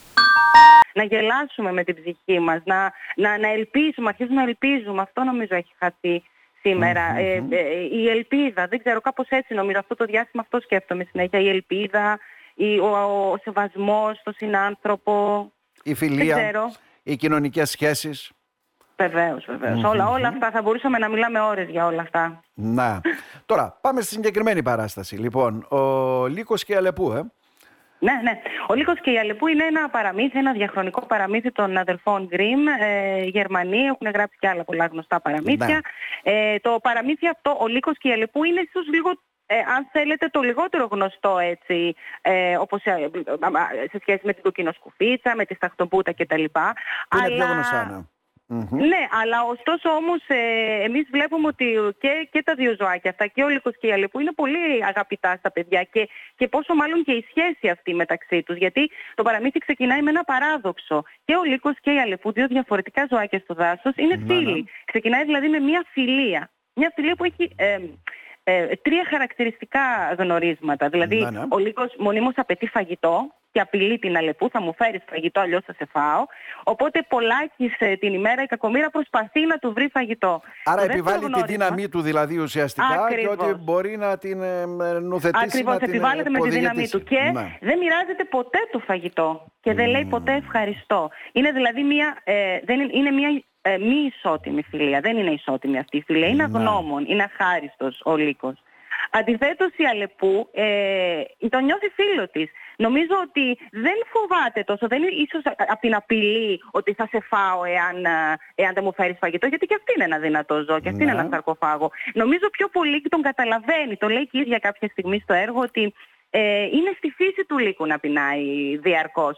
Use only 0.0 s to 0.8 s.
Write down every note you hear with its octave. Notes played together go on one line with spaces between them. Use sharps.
D6 G6
A#5
A#5 A#6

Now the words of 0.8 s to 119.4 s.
Να γελάσουμε με την ψυχή μας, να, να, να ελπίζουμε, αρχίζουμε να ελπίζουμε. Αυτό νομίζω έχει χαθεί σήμερα. Ε, ε, η ελπίδα, δεν ξέρω, κάπως έτσι νομίζω. Αυτό το διάστημα αυτό σκέφτομαι συνέχεια. Η ελπίδα, η, ο, ο, ο σεβασμός στον συνάνθρωπο. Η φιλία, ξέρω. οι κοινωνικές σχέσεις. Βεβαίως, βεβαίως. Όλα, όλα αυτά θα μπορούσαμε να μιλάμε ώρες για όλα αυτά. Να. Τώρα, πάμε στη συγκεκριμένη παράσταση. Λοιπόν, ο Λύκος και η Αλεπού, ε. Ναι, ναι. Ο Λύκος και η Αλεπού είναι ένα παραμύθι, ένα διαχρονικό παραμύθι των αδελφών Γκριμ, ε, Γερμανοί, έχουν γράψει και άλλα πολλά γνωστά παραμύθια. Ναι. Ε, το παραμύθι αυτό, ο Λύκος και η Αλεπού, είναι ίσως λίγο, ε, αν θέλετε, το λιγότερο γνωστό έτσι, ε, όπως ε, σε σχέση με την κοκκινοσκουφίτσα, με τη σταχτοπούτα κτλ. Που είναι πιο γνωστά, ναι. Μμμ. Ναι, αλλά ωστόσο όμως ε, εμείς βλέπουμε ότι και, και τα δύο ζωάκια αυτά, και ο Λύκος και η Αλεπού είναι πολύ αγαπητά στα παιδιά και, και πόσο μάλλον και η σχέση αυτή μεταξύ τους. Γιατί το παραμύθι ξεκινάει με ένα παράδοξο. Και ο Λύκος και η Αλεπού, δύο διαφορετικά ζωάκια στο δάσος, είναι Ναι, φίλοι. ναι. Ξεκινάει δηλαδή με μια φιλία. Μια φιλία που έχει ε, ε, τρία χαρακτηριστικά γνωρίσματα. Δηλαδή Ναι, ναι. ο Λύκος μονίμως απαιτεί φαγητό και απειλεί την Αλεπού, θα μου φέρεις φαγητό αλλιώς θα σε φάω. Οπότε πολλάκις ε, την ημέρα η κακομήρα προσπαθεί να του βρει φαγητό. Άρα Το δεύτερο επιβάλλει τη γνώρισμα- δύναμή του δηλαδή ουσιαστικά Ακριβώς. και ότι μπορεί να την ε, ε, νουθετήσει Ακριβώς, να την επιβάλλεται με τη δύναμή οδηγητήσει. του και Ναι. δεν μοιράζεται ποτέ το φαγητό και δεν λέει ποτέ ευχαριστώ. Είναι δηλαδή μια, ε, δεν είναι, είναι μια ε, μη ισότιμη φιλία. Δεν είναι ισότιμη αυτή η φιλία. Είναι Ναι. αγνώμων, είναι αχάριστος ο Λύκος. Αντιθέτως η Αλεπού ε, το νιώθει φίλο της. Νομίζω ότι δεν φοβάται τόσο, δεν είναι ίσως από την απειλή ότι θα σε φάω εάν, α, εάν δεν μου φέρεις φαγητό, γιατί και αυτή είναι ένα δυνατό ζώο και αυτή είναι Ναι. ένα σαρκοφάγο. Νομίζω πιο πολύ και τον καταλαβαίνει, το λέει και η ίδια κάποια στιγμή στο έργο ότι ε, είναι στη φύση του λύκου να πεινάει διαρκώς.